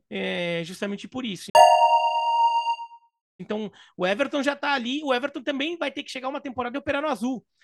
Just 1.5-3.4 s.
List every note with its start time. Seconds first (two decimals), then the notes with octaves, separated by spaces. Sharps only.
1.55 D#5 F5 F#5 A#5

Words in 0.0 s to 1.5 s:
É, justamente por isso.